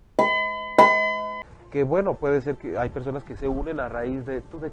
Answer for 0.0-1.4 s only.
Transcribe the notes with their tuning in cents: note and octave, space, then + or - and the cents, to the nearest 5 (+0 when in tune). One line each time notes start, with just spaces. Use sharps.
B5 +40
B5 +40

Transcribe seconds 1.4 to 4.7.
Que bueno, puede ser que hay personas que se unen a raíz de, ¿tú de